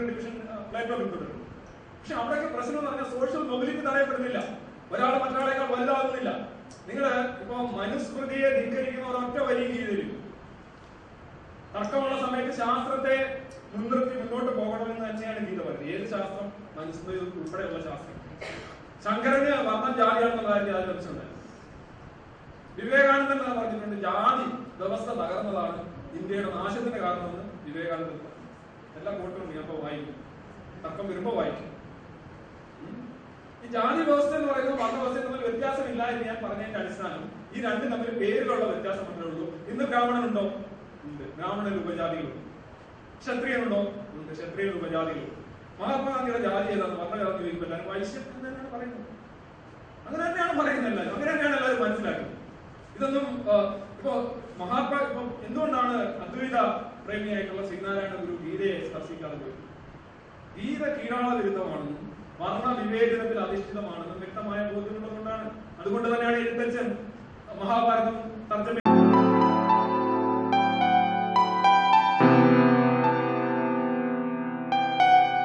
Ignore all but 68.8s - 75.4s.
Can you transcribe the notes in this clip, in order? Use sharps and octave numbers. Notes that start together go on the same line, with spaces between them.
A2 F#3 A3 C4 A5
B5
B5
A5
G5
F#5
B5
G5
A5
C3 E3 B3
A5
G5
F#5